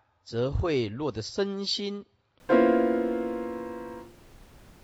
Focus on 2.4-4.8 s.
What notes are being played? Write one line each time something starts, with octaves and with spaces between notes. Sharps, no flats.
A#3 B3 C#4 E4 F4 C5